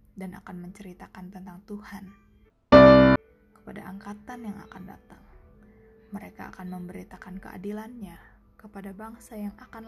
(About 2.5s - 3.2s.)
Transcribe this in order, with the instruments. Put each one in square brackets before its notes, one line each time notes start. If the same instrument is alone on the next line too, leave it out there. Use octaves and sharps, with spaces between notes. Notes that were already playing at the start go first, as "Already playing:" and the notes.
[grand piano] C2 D5